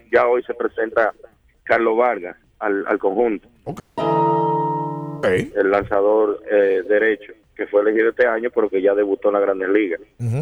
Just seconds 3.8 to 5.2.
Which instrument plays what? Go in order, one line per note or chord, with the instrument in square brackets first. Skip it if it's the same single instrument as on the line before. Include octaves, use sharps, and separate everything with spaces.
[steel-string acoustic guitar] D3 E3 D#5 A#5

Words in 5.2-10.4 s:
el lanzador eh, derecho, que fue elegido este año, pero que ya debutó en la Grandes Ligas.